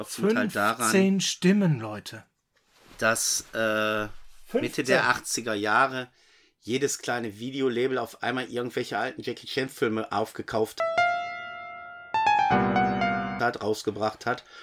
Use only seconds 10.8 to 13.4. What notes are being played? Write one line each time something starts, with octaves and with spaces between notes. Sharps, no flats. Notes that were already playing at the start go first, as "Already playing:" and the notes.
Already playing: E5
F5
A5
G#5
G5
C2 A#2 G3 B3 F#5
F#5
F5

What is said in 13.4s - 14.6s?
hat, rausgebracht hat